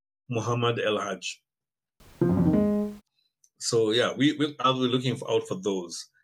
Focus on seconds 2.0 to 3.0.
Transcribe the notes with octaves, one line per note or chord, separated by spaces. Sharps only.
F3
F#2
F2
D#3
G#3